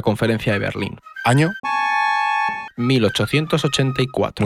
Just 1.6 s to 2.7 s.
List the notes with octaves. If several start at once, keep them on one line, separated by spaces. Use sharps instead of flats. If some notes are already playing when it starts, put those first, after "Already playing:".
G#5 A5 C#6